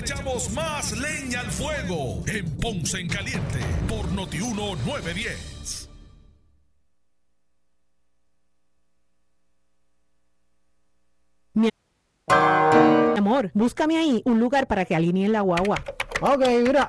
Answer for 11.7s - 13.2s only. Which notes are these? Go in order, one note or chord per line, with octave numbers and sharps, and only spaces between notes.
D#3 F#3 C6 D6 G6
D3 A#3 B3 D#4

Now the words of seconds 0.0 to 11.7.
echamos más leña al fuego en Ponce en Caliente por Notiuno 910. Mi